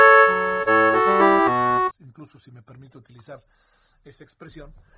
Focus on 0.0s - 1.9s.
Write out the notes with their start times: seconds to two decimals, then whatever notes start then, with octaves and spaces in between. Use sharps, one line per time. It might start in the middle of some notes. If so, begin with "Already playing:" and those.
Already playing: A4 C#5
0.28 F#3
0.67 A2 A4 C#5
0.93 F#4 A4
1.06 G3
1.19 E4 G4
1.46 B2 F#4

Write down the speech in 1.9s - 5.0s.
incluso si me permite utilizar esa expresión,